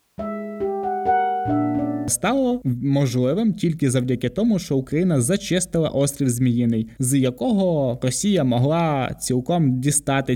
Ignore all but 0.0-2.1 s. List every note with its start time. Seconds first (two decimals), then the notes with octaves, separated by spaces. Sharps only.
0.18 G#3 E5
0.60 G4
0.83 F#5
1.05 A#4 F#5
1.45 A#2 D4 E5
1.75 C#4 D5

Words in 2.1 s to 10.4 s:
стало можливим тільки завдяки тому, що Україна зачистила острів Зміїний, з якого Росія могла цілком дістати